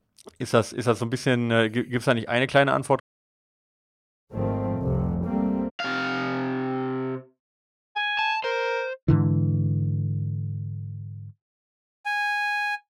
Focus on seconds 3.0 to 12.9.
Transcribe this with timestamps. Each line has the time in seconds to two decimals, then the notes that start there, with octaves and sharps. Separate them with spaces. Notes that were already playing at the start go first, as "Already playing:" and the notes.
4.32 G#1 D#3 F3 A3 C4
4.79 F1 C2 C3
5.24 C2 G3 A3 A#3 C4
5.80 C3 F5
7.96 G#5
8.19 A5
8.44 A#4 C5
9.08 G#2 D3 E3
12.06 G#5